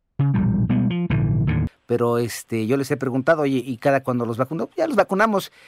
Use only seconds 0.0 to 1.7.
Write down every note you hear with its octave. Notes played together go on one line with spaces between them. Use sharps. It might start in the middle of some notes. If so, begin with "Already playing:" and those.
C#3
E1 A#1 A2 G3
B2 G3 G#3 B3
F3
A#1 G#2 D3 E3
D#2 A2 D3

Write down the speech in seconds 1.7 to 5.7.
pero este yo les he preguntado, oye, ¿y cada cuando los vacunó? Ya los vacunamos